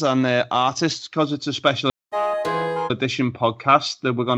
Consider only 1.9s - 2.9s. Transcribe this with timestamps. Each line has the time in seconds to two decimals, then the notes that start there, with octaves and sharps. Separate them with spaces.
2.13 F4 G#4 D#5 G#5
2.45 E3 F4 G#4 C5
2.76 A#4 G#5 C6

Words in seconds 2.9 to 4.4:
edition podcast that we're going